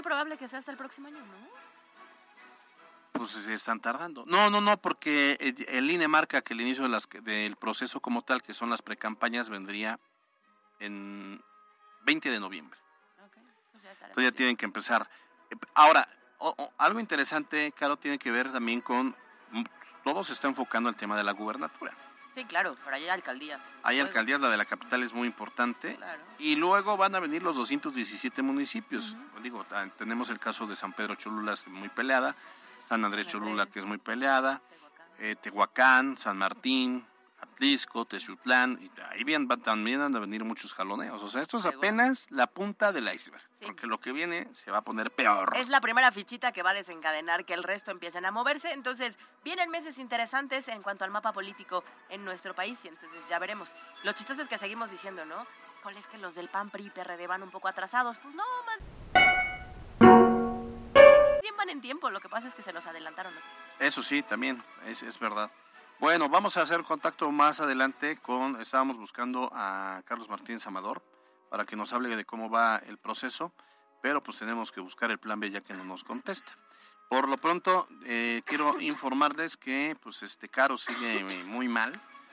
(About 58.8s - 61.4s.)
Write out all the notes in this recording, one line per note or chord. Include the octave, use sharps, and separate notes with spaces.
F#5
A#3 F#4
C#5 D5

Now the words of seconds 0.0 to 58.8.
probable que sea hasta el próximo año, ¿no? Pues se están tardando. No, no, no, porque el- INE marca que el inicio de las, del proceso como tal, que son las precampañas, vendría en 20 de noviembre. Pues ya Entonces ya tienen que empezar. Ahora, o- o- algo interesante, Caro, tiene que ver también con... Todo se está enfocando al tema de la gubernatura. Sí, claro, pero hay alcaldías. Hay Luego, alcaldías, la de la capital es muy importante. Claro. Y luego van a venir los 217 municipios. Digo, ah, tenemos el caso de San Pedro Cholula, es muy peleada. San Andrés Cholula, que es muy peleada. eh, Tehuacán, San Martín, Atlisco, Texutlán. Y ahí bien, también van a venir muchos jaloneos. O sea, esto es apenas la punta del iceberg. Porque lo que viene se va a poner peor. Es la primera fichita que va a desencadenar que el resto empiecen a moverse. Entonces, vienen meses interesantes en cuanto al mapa político en nuestro país y entonces ya veremos. Lo chistoso es que seguimos diciendo, ¿no? ¿Cuál es que los del PAN, PRI y PRD van un poco atrasados? Pues no, más